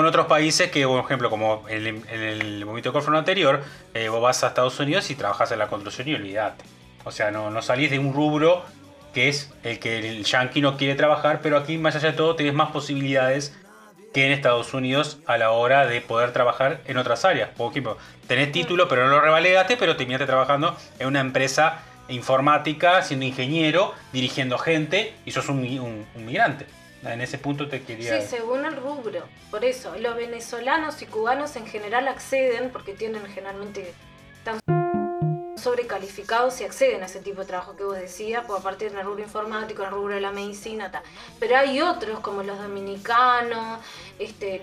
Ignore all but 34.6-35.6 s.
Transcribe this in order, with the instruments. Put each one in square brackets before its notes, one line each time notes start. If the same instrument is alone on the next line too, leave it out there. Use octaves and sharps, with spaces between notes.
[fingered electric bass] D#3 [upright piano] F4
[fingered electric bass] G#3 D4
D#3